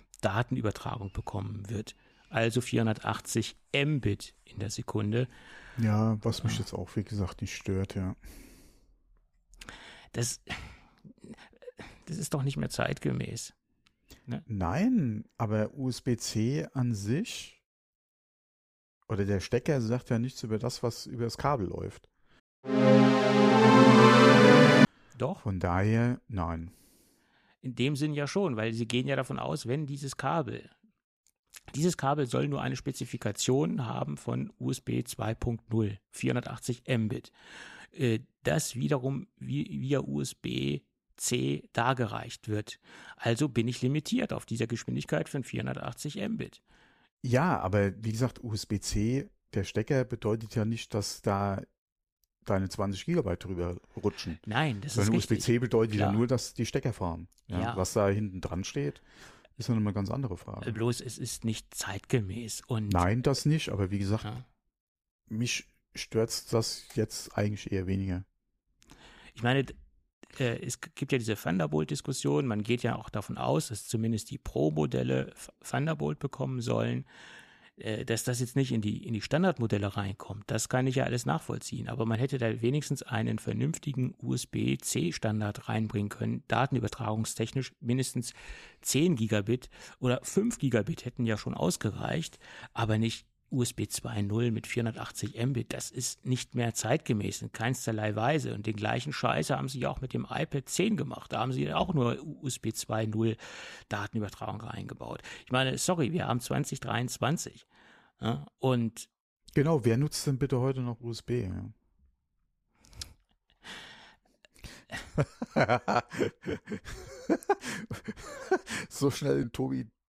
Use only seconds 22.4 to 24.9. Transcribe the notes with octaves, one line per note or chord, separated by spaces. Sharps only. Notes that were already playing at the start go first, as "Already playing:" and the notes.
C3 G#3 C4
B2 A3 C4 A4 C5
B4 D5
D3 G#3 B3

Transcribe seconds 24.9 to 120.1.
Doch, Von daher, nein. in dem Sinn ja schon, weil sie gehen ja davon aus, wenn dieses Kabel, dieses Kabel soll nur eine Spezifikation haben von USB 2.0, 480 Mbit. Äh, Das wiederum vi- via USB C dargereicht wird. Also bin ich limitiert auf dieser Geschwindigkeit von 480 Mbit. Ja, aber wie gesagt, USB-C, der Stecker bedeutet ja nicht, dass da deine 20 Gigabyte drüber rutschen. Nein, das ist Sondern richtig. USB-C bedeutet Klar. ja nur, dass die Stecker fahren. Ja, Ja. Was da hinten dran steht, ist dann eine ganz andere Frage. Bloß es ist nicht zeitgemäß und Nein, das nicht, aber wie gesagt, Ja. mich stört das jetzt eigentlich eher weniger. Ich meine, äh, es gibt ja diese Thunderbolt-Diskussion. Man geht ja auch davon aus, dass zumindest die Pro-Modelle Thunderbolt bekommen sollen. Äh, dass das jetzt nicht in die, in die Standardmodelle reinkommt, das kann ich ja alles nachvollziehen. Aber man hätte da wenigstens einen vernünftigen USB-C-Standard reinbringen können. Datenübertragungstechnisch mindestens 10 Gigabit oder 5 Gigabit hätten ja schon ausgereicht, aber nicht USB 2.0 mit 480 Mbit, das ist nicht mehr zeitgemäß in keinsterlei Weise. Und den gleichen Scheiß haben sie ja auch mit dem iPad 10 gemacht. Da haben sie auch nur USB 2.0 Datenübertragung reingebaut. Ich meine, sorry, wir haben 2023. Ja, und Genau, wer nutzt denn bitte heute noch USB? Ja? so schnell den Tobi